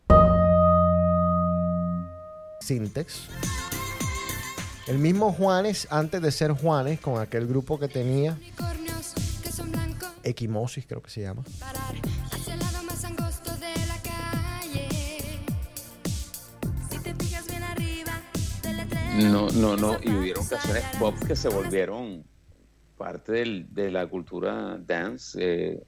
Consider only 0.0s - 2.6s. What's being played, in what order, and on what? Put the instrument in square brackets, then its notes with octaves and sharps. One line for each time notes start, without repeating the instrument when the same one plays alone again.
[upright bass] F2 [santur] D#5